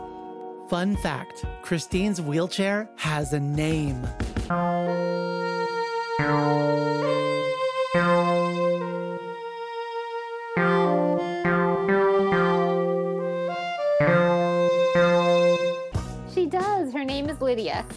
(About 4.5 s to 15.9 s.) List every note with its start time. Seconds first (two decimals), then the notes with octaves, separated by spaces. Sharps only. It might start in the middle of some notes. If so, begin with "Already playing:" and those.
Already playing: F3 F4
4.87 A#4
6.19 D3
7.02 D5
7.06 C5
7.94 F3
8.81 A#4
10.57 F3 G4
10.86 D4
11.15 F4
11.45 F3 G4
11.88 G3
12.32 F3
13.19 C5
13.48 F5
13.78 D5
14.00 D3
14.07 F3 C5
14.95 F3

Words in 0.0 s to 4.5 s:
Fun fact Kristine's wheelchair has a name.